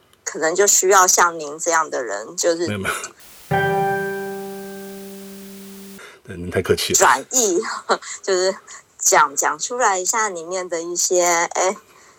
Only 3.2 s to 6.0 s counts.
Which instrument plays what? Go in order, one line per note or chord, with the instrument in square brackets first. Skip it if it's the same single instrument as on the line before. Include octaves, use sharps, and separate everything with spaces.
[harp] G3 G5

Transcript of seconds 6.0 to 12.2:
对，您太客气了。转译就是讲讲出来一下里面的一些哎，